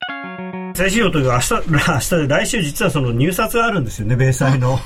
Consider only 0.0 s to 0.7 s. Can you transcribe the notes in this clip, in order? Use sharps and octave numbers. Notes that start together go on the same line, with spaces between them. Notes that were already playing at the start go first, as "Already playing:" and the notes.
F#5
C#4 C#5 F5
F#3
F#3
F#3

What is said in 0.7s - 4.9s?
済指標というか明日 明日で来週実はその入札があるんですよね米債の。